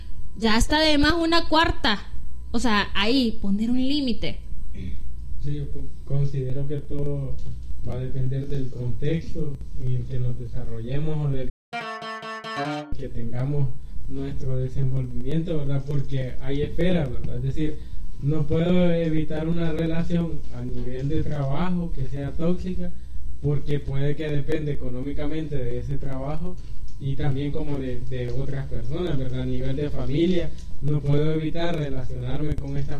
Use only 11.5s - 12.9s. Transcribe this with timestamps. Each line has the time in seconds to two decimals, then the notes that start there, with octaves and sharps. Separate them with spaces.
11.73 A#3
11.81 A3
12.02 A3
12.22 A3
12.44 A3
12.56 C#3
12.65 D3